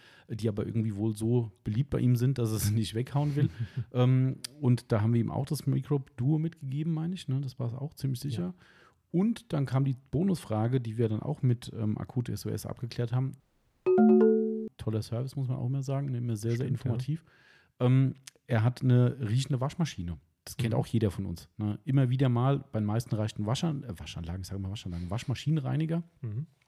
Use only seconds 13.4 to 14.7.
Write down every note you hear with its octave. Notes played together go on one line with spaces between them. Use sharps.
F#4
A3
F#4
A4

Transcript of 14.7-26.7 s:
Toller Service, muss man auch mal sagen, immer sehr, sehr Stimmt, informativ. Ähm, er hat eine riechende Waschmaschine. Das kennt auch jeder von uns. Ne? Immer wieder mal, bei den meisten reicht ein Waschan äh, Waschanlagen, sagen wir mal Waschanlagen, Waschmaschinenreiniger, Mhm.